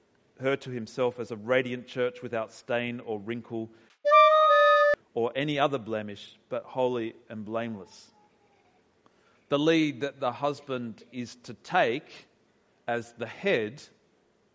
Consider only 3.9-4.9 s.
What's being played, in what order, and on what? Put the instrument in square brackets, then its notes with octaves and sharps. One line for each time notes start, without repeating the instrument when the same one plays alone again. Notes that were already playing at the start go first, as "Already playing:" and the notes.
[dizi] D5
[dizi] D#5 [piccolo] D6
[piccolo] D#6
[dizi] D5